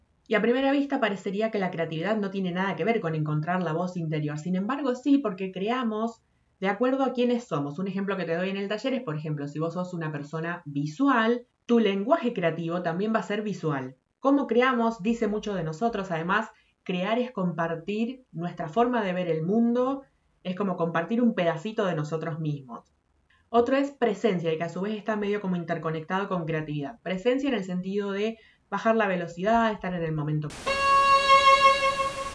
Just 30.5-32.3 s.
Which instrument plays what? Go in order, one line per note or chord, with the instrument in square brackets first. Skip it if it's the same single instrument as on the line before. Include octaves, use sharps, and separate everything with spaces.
[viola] C#5 C#6